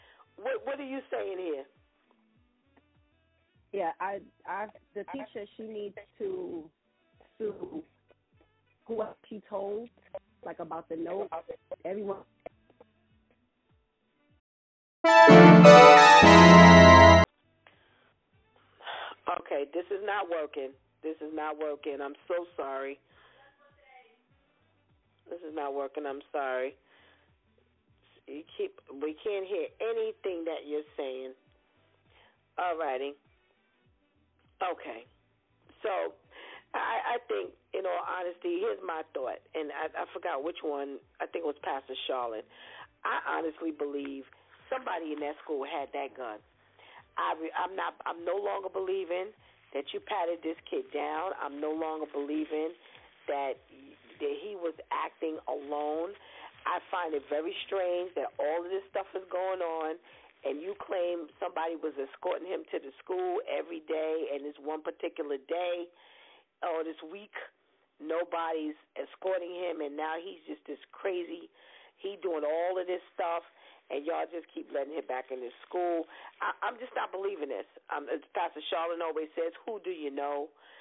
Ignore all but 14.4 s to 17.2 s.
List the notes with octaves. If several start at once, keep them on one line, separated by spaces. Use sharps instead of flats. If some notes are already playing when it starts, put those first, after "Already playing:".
E4 A5
D#3 F3 A3 D4 A4
A4 B4 D5 F#5 D#6 E6
G#5 A5 D#6 A#6
F2 G#3 E4 A#5 C6 B6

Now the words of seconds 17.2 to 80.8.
Okay, this is not working. This is not working. I'm so sorry. This is not working. I'm sorry. You keep. We can't hear anything that you're saying. All righty. Okay. So, I, I think, in all honesty, here's my thought, and I, I forgot which one. I think it was Pastor Charlotte. I honestly believe somebody in that school had that gun. I I'm not. I'm no longer believing that you patted this kid down. I'm no longer believing that that he was acting alone. I find it very strange that all of this stuff is going on and you claim somebody was escorting him to the school every day and this one particular day or this week nobody's escorting him and now he's just this crazy he doing all of this stuff and y'all just keep letting him back in the school. I, I'm just not believing this. Um, as Pastor Charlotte always says, who do you know?